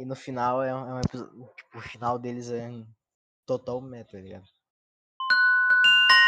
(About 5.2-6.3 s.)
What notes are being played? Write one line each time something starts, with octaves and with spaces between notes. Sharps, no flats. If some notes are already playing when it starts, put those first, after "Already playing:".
Already playing: C6
F#6
F#6
F7
C6 A#6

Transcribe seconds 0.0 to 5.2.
no final é um, é um episódio. Tipo, o final deles é um total meta, tá ligado?